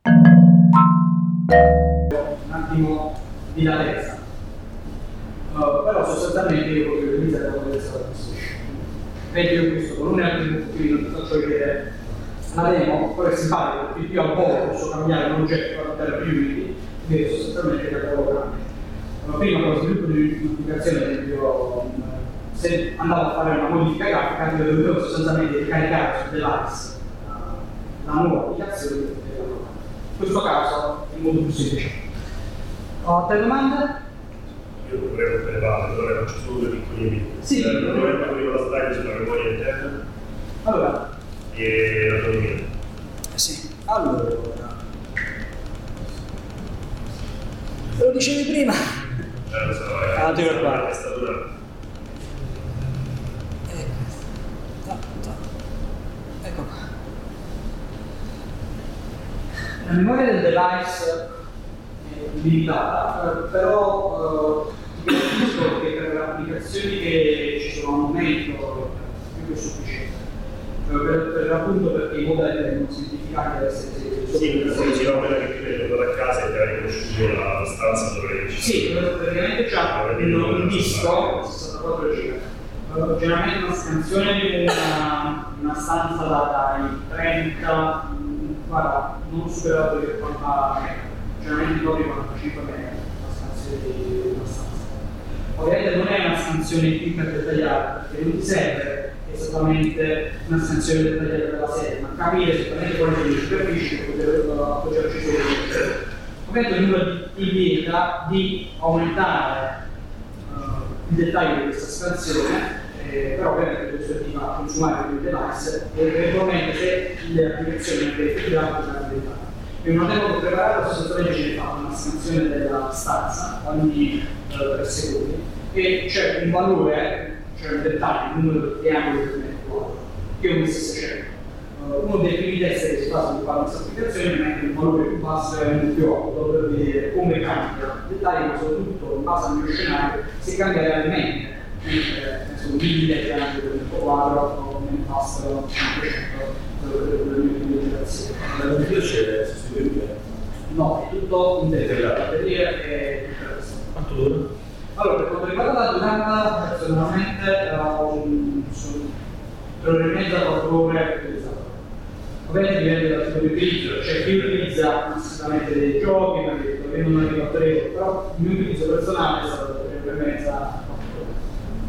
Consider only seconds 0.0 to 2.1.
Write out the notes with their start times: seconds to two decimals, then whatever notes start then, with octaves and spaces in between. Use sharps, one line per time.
0.06 D#3 F3 A#3
0.25 F3
0.73 A#5 C6 E6
1.49 D2 D#3 B4 D#5 F5 A#6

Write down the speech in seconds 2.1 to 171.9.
ho un attimo di latenza. Uh, però sostanzialmente io posso utilizzare la potenza della workstation vedi io questo con un attimo qui non ti faccio vedere la demo, poi si il più a poco posso cambiare un oggetto all'interno di Unity, quindi sostanzialmente catalogo cambia. Prima con lo sviluppo di un'applicazione, ad esempio, se andavo a fare una modifica grafica, io dovevo sostanzialmente ricaricare sul device la nuova applicazione In questo caso è molto più semplice. Ho altre domande? Io vorrei rompere le palle, allora faccio solo due piccoli limiti. Sì. Eh, non vorrei fare la slide sulla memoria interna Allora, e l'autonomia. sì, allora. Lo dicevi prima? Eh, lo so, è Ah, tiro qua. è stato una... Ecco qua. La memoria del device è limitata, eh, però eh, capisco che per le applicazioni che ci sono al momento è più che sufficiente. Per, per appunto perché i modelli vengono semplificati ad essere Sì, poi si va bene che tu hai tornato a casa e ti hai riconosciuto la stanza dove ci Sì, praticamente c'ha un disco 64 giga. Generalmente una scansione di una, una stanza da dai 30, mm, guarda, non superato di 40 mega, generalmente proprio 45 mega la scansione di una stanza. Ovviamente non è una scansione iper dettagliata, perché non ti serve esattamente una scansione dettagliata della serie, ma capire esattamente quali sono le superfici per poter uh, appoggiarci sopra. Ovviamente numero di vieta di aumentare uh, il dettaglio di questa scansione, eh, però ovviamente questo è a consumare più device e eventualmente le applicazioni anche effettivate potranno diventare. In un tempo preparato sostanzialmente ci fatta una della stanza ogni uh, 3 secondi e c'è un valore, cioè un dettaglio, un numero di triangoli per metro quadro, che è un S600. Uh, uno dei primi test che si fa su questa applicazione è che il valore più basso è un più alto per vedere come cambia il dettaglio, soprattutto in base al mio scenario, se cambia realmente, sono mille triangoli per metro quadro o nel passo 500 delle mie implementazioni. La video c'è sostituibile. No, è tutto integrato, la batteria è. Quanto dura? Allora, per quanto riguarda la durata, personalmente uh, sono tre ore e mezza, quattro ore per utilizzare. Ovviamente dipende dal tipo di utilizzo, c'è chi utilizza sicuramente dei giochi, perché ovviamente non arriva a tre però il mio utilizzo personale è stato tre ore mezza.